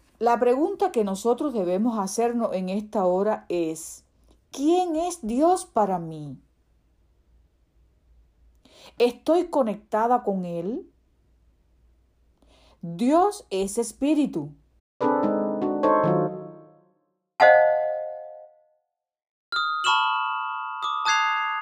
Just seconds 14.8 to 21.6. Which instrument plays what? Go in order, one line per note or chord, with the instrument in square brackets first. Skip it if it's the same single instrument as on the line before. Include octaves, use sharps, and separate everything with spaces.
[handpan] C4 D4 G#4 A4 B4 D5
G#3 D#4
D4 F#4
D#4 A4 C5 C#5
D#3 F#3 F4
[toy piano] C5 D#5 F5 F#5 A5
[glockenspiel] D#6 F6
A5 B5 C#6 F6 E7 F#7
D6 D#6
A5 D#6 F#6 G#6 C7 F7